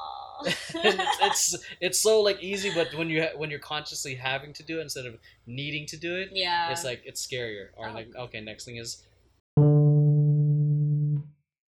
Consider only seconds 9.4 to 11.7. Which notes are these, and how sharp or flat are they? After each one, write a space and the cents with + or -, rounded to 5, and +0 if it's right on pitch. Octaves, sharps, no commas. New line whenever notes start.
D3 +10